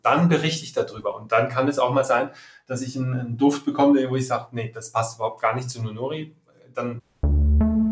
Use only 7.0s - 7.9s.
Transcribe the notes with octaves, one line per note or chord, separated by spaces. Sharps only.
D2
A3